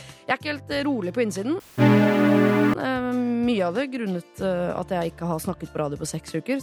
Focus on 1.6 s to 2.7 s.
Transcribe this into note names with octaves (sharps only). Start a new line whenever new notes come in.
B2 G#3 D4